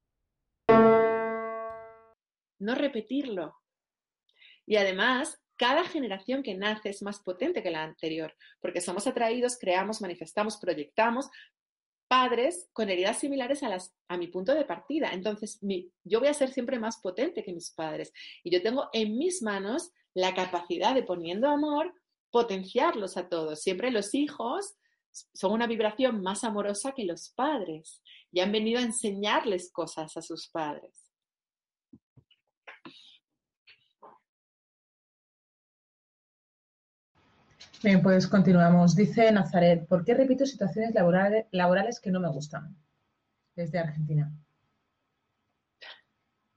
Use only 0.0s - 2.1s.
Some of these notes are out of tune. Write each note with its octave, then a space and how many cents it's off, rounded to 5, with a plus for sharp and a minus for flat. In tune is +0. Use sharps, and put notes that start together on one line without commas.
A3 +30